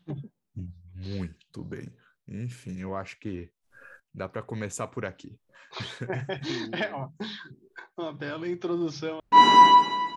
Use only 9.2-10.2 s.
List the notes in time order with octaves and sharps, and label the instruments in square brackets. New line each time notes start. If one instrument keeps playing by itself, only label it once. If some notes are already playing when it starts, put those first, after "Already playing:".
[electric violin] B5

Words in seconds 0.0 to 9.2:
muito bem. Enfim, eu acho que dá para começar por aqui. é uma, uma, bela introdução